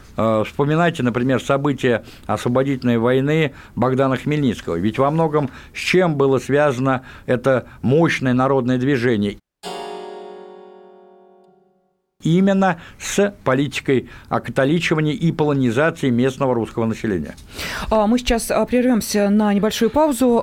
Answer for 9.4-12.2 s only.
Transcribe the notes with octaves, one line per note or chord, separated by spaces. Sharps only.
F#3 G3 A#3 D4 D#4 G#4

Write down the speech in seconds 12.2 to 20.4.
Именно с политикой окатоличивания и полонизации местного русского населения. А, мы сейчас а, прервемся на небольшую паузу.